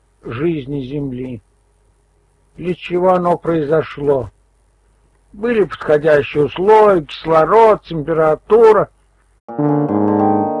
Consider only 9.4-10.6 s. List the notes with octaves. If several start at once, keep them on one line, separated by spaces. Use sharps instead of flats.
A#2
D3
C#3
G#2 D3
D3
D#3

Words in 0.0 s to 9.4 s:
жизни Земли? Для чего оно произошло? были подходящие условия, кислород, температура